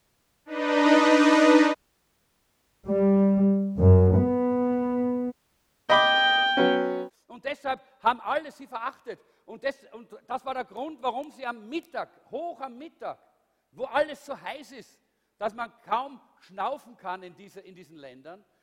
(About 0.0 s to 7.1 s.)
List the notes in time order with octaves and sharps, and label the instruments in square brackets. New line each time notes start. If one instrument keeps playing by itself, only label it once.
[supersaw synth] D4 D#4 B4 D#5
[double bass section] G3
F#2
B3
[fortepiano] D#5 B5 D6 [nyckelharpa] G5
[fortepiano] F#3 B3 C#4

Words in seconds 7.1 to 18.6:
Und deshalb haben alle sie verachtet. Und das, und das war der Grund, warum sie am Mittag, hoch am Mittag, wo alles so heiß ist, dass man kaum schnaufen kann in, diese, in diesen Ländern,